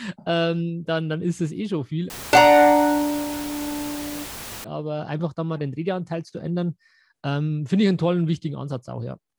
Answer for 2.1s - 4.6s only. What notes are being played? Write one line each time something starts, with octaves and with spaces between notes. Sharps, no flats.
D4 F#5 A#5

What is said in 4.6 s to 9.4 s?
Aber einfach dann mal den Redeanteil zu ändern, ähm, finde ich einen tollen, wichtigen Ansatz auch, ja.